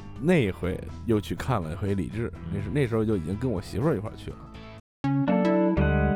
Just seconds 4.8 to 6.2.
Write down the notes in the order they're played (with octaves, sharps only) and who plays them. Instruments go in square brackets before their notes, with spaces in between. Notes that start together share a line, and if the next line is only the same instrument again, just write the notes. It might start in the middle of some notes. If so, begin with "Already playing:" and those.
[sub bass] C#3 [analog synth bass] C#4
[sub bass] F#3 [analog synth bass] A#3 [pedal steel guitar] D4 A4
[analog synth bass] E4
[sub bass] D2 [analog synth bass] D3 [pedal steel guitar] G3 G#3 F#5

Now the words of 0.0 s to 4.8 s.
那一回又去看了一回李志，那时那时候就已经跟我媳妇儿一块儿去了，